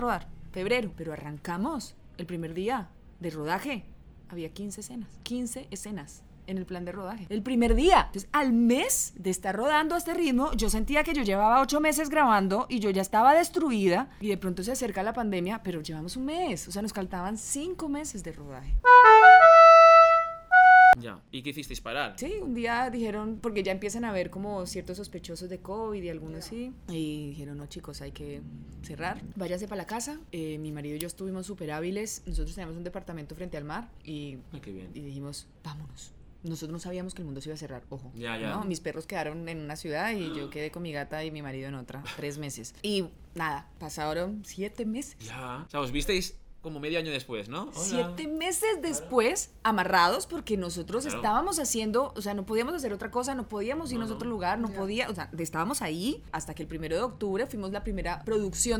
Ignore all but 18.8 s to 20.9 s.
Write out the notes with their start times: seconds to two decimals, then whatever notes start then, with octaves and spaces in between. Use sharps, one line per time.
18.86 B4
19.05 A4
19.23 F#5
19.41 E5
20.53 F#5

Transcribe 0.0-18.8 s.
rodar, febrero, pero arrancamos el primer día de rodaje. Había 15 escenas, 15 escenas en el plan de rodaje. El primer día. Entonces, al mes de estar rodando a este ritmo, yo sentía que yo llevaba ocho meses grabando y yo ya estaba destruida. Y de pronto se acerca la pandemia, pero llevamos un mes. O sea, nos faltaban cinco meses de rodaje.